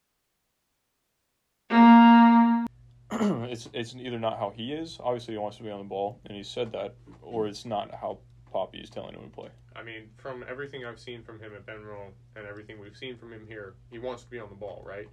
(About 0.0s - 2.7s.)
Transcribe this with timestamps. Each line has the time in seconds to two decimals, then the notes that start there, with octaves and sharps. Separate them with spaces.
1.70 A#3